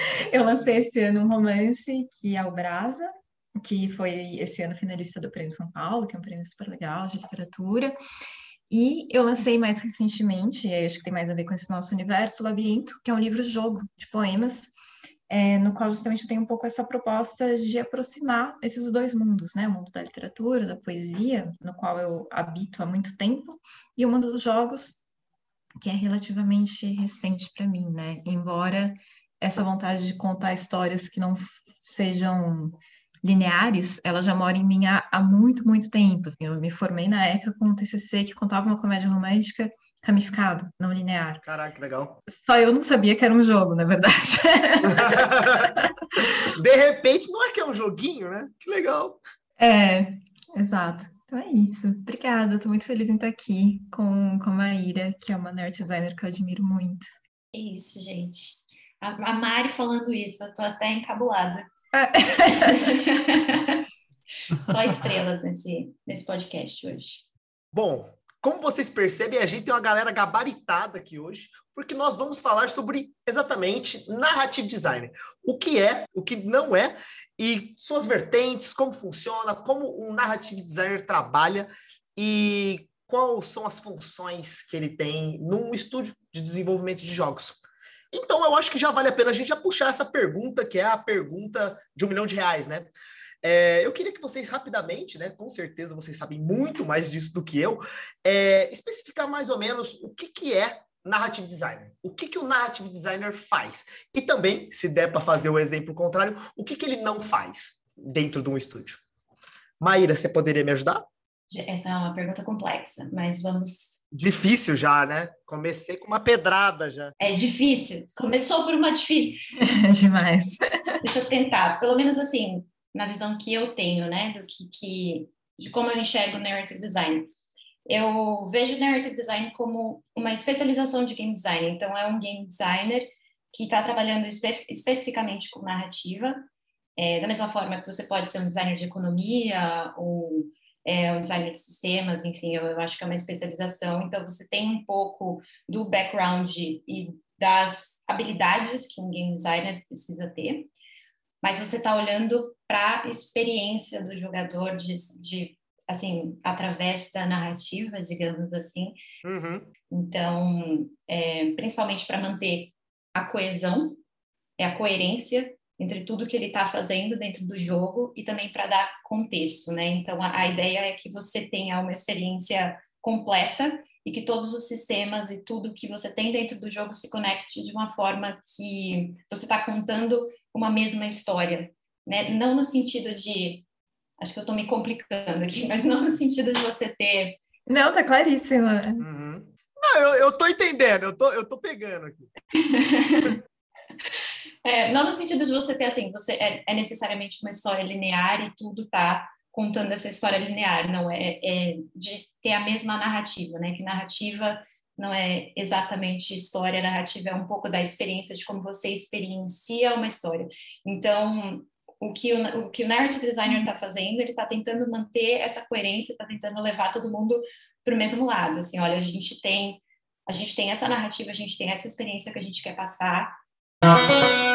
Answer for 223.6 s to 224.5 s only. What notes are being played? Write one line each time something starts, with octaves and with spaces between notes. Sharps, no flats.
E3
B3
C#4
B3